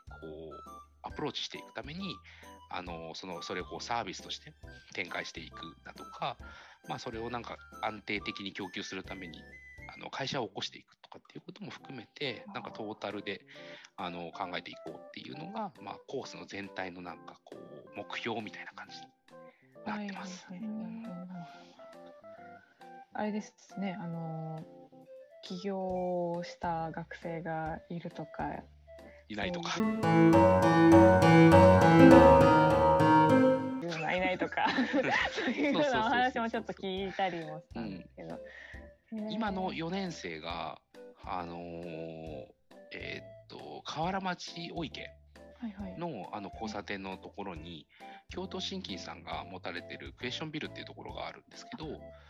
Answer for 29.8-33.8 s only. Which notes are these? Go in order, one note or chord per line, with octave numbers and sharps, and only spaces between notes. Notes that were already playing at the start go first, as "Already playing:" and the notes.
Already playing: A3
E3
F#2
E3
F#2
E3
F#2
E3
C4
D#2 B3
D#3
D#2
D#3
C4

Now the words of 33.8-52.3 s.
いないとか。そういうよ うなお話もちょっと聞いたりもしたんですけど、今の4年生が、あのーえーっと河原町大池のあの交差点のところに京都新金さんが持たれてるクエスチョンビルっていうところがあるんですけど、